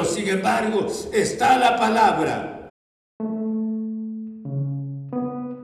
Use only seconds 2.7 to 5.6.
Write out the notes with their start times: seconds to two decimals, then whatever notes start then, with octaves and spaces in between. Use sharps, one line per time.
3.20 A3
4.45 C#3
5.13 B3